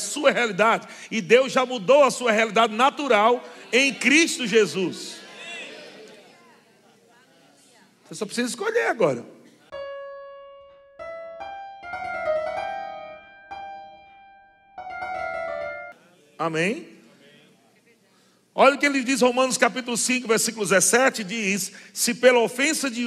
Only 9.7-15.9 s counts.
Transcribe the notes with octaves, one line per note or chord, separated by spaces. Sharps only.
C#5
E5
G5
F5
F#5
F5
E5
D#5
E5
F#5
G5
G5
F#5
F5
F#5
E5
F5
E5
D5
F5